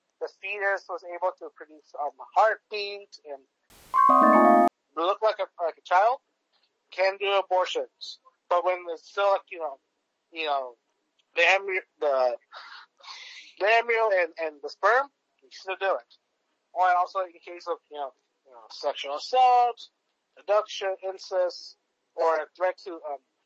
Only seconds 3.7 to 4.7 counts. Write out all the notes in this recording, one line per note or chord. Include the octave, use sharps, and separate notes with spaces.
C6 C#6 G6
C4 D5 E5 F#5 C#6 D#6
A3 A#3 D#4 D#5 G6 A6
C4 F4 G#5 A#5 D#6 C#7
F5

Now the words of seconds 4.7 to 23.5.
look like a like a child, can do abortions. But when it's still like you know, you know, the embryo, the the embryo and, and the sperm, you still do it. Or also in case of you know, you know, sexual assault, abduction, incest, or a threat to um,